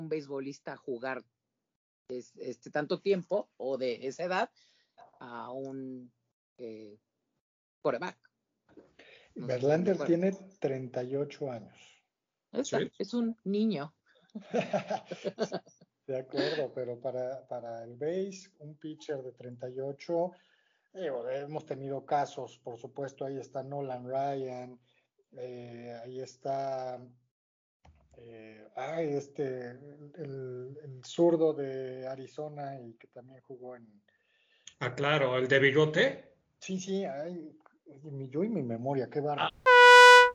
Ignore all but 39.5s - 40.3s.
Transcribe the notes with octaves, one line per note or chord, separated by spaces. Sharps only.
B4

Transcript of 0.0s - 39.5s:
un beisbolista a jugar este tanto tiempo o de esa edad a un eh, quarterback. Verlander tiene 38 años. Es un niño. de acuerdo, pero para, para el base, un pitcher de 38, hemos tenido casos, por supuesto, ahí está Nolan Ryan, eh, ahí está eh, ay, este, el, el, zurdo de Arizona y que también jugó en. Ah, claro, el de bigote. Sí, sí, ay, yo y mi memoria, qué bárbaro.